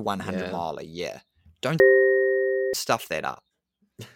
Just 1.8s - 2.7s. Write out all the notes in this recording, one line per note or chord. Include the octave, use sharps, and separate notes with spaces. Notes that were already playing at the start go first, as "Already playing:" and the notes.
Already playing: G4 C5 A#6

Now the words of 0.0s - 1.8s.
one hundred Yeah. mile a year. Don't